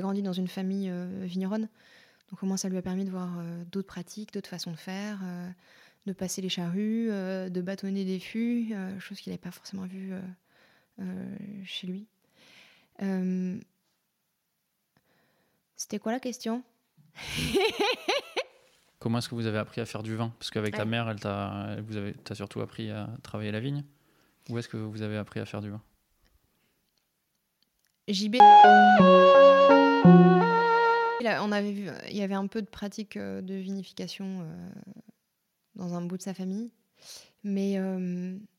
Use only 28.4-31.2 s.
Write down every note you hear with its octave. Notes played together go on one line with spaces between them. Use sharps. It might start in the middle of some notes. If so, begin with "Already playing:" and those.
Already playing: G#3 G#5
G#3 F#5
F#3 C#5
C#4
C#4 A#4
F3 F#4
A#4